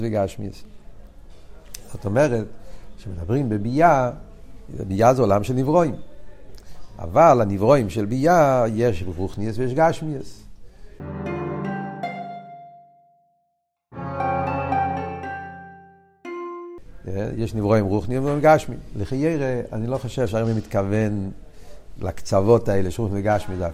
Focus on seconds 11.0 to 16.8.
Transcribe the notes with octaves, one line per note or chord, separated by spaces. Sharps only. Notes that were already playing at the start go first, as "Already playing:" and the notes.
Already playing: E2 D3 G3
F4
G4
F5
F2 C#3 F3 C#4
G5
A5
G5
A4
G4
F4